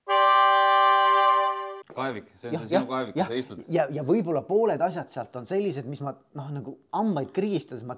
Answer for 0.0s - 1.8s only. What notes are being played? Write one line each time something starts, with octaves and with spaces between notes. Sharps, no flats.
G4 D5 C6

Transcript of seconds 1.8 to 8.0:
kaevik, see on ja, see sinu kaevik, kus sa istud. ja, ja võib-olla pooled asjad sealt on sellised, mis ma noh, nagu hambaid krigistades ma